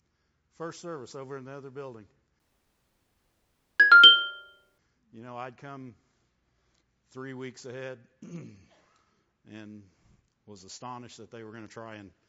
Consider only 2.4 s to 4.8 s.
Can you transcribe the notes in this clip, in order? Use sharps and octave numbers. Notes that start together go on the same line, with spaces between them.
G#6
F6
G7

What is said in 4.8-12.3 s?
You know, I'd come three weeks ahead and was astonished that they were going to try and